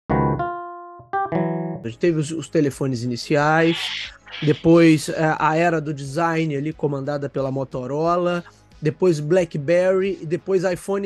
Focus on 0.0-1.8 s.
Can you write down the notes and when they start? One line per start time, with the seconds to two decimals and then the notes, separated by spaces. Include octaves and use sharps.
0.10 C#2 D#3 F3 F#4 B4
0.39 F4
1.13 G4
1.32 E3 F#3